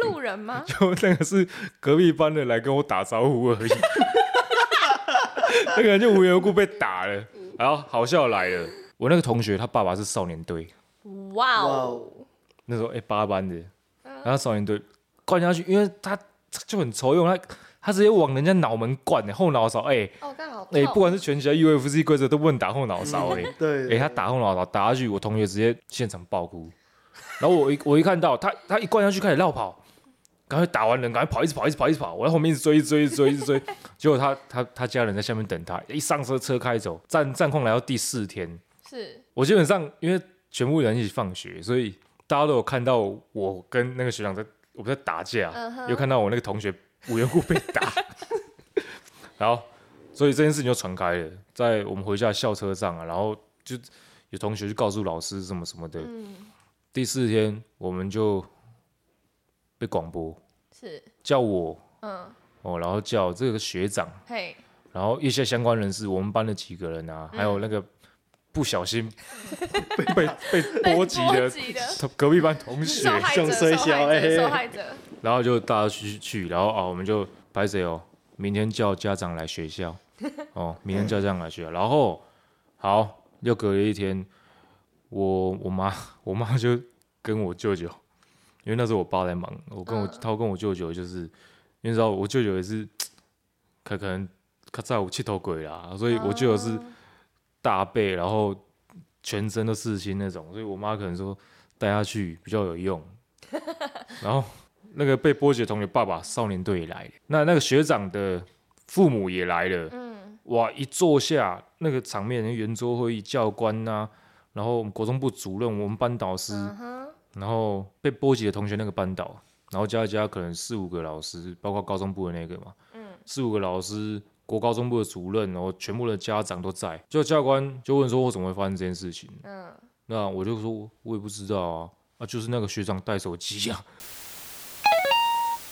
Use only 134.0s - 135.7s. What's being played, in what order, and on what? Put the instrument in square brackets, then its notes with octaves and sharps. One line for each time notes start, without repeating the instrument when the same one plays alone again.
[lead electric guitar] G#5
E5
F#5
C#5
A#5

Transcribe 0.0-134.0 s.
路人吗？就那个是隔壁班的来跟我打招呼而已，那个人就无缘无故被打了。然后好笑来了，我那个同学他爸爸是少年队，哇哦哦，那时候哎、八班的，然后少年队灌下去，因为他他就很愁用，他 他直接往人家脑门灌的后脑勺，哎、哦，刚好哎、痛不管是拳击还是 UFC 规则都不能打后脑勺、哎、对，哎、他打后脑勺打下去，我同学直接现场爆哭。然后我一我一看到他，他一灌下去开始绕跑，赶快打完人，赶快跑，一直跑，一直跑，一直跑。我在后面一直追，一直追，一直追，一直追。结果他他他家人在下面等他，一上车车开走，战战况来到第四天，是我基本上因为全部人一起放学，所以大家都有看到我跟那个学长在我们在打架，嗯哼有看到我那个同学无缘故被打。然后，所以这件事情就传开了，在我们回家校车上啊，然后就有同学就告诉老师什么什么的。第四天我们就被广播是，叫我嗯，哦，然后叫这个学长，嘿，然后一些相关人士，我们班的几个人啊，还有那个不小心被被被波及的被波及的。同隔壁班同学受，害者，胸衰受害小者，欸受害者，然后就大家去去，然后啊，我们就拍谁哦，明天叫家长来学校，哦， 明天叫家长来学校，然后好，又隔了一天，我我妈 我妈就跟我舅舅，因为那时候我爸在忙，我跟我、嗯他跟我舅舅就是，因为知道我舅舅也是，可 可能他在我气头鬼啦，所以我舅舅是大背，然后全身都刺青那种，所以我妈可能说带他去比较有用，然后。那个被波及的同学爸爸少年队也来了，那那个学长的父母也来了，嗯，哇！一坐下，那个场面，圆桌会议，教官呐、然后我们国中部主任，我们班导师，嗯，然后被波及的同学那个班导，然后加一加可能四五个老师，包括高中部的那个嘛，嗯，四五个老师，国高中部的主任，然后全部的家长都在，就教官就问说，我怎么会发生这件事情？嗯，那我就说，我也不知道啊，啊，就是那个学长带手机呀、啊，